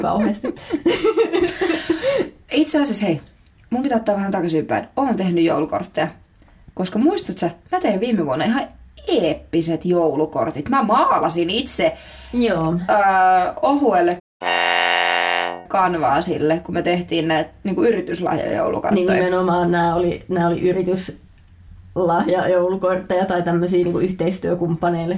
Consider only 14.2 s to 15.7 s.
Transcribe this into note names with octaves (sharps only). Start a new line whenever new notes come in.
F2 F#5 A#5